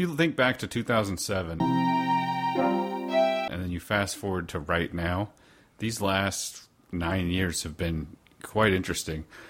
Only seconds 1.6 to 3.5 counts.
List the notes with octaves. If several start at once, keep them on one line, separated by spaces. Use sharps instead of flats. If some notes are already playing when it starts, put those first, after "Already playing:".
Already playing: C3 F3 C4 E4 G5 A#5
G3 C4 F4
E5 G5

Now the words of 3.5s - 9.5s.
and then you fast forward to right now, these last nine years have been quite interesting.